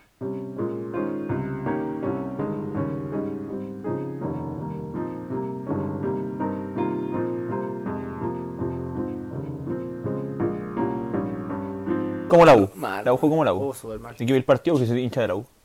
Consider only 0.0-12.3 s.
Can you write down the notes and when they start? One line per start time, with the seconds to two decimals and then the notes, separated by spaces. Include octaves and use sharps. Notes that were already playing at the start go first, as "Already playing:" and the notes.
0.21 C3 G3 C#4
0.57 A#2 G#3 C#4
0.93 D#3 G#3 C#4 F4 C5
1.29 C#2 C3 G3
1.66 D#3 A#3 C#4 G4 C#5
2.03 C2 C3 G3 C#4
2.39 G1 G2 D#3 G#3
2.75 D#2 C#3 G3 C#4
3.12 G#2 G3 C#4 G#4 D#5
3.48 G#2 G3 C4
3.84 C#3 F3 C4 D#4 G#4
4.21 F1 D#2 D#3 A#3 C#4
4.57 F1 D#2 D#3 G3 A#3
4.94 A#2 F3 C4 D#4
5.30 C3 G3 A#3
5.67 G1 G2 D#3 G#3 C#4
6.03 C3 D#3 G3 A#3
6.39 G2 G3 C4 D#4 A#4
6.75 C3 D#3 G3 A#3 F4
7.12 A#2 F3 C4 D#4
7.49 C3 G3 A#3 F4 C5
7.85 F1 F2 C3 F3 G#3
8.21 C3 F3 A#3
8.58 F1 F2 C3 F3 C4
8.95 G#2 F3 C4
9.30 F1 D#2 C#3
9.67 A#2 F3 C4
10.04 C#3 F3 G#3 C4
10.40 A#1 A#2 G#3
10.77 C2 A#2 G3 A#3 C#4
11.13 A#1 G#2 G3 C#4
11.49 G2 G3 C#4
11.86 G#2 F3 C4